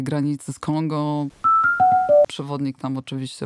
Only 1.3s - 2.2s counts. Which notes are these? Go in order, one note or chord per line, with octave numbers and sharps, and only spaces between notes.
E6
F6
F#5
F#5
D5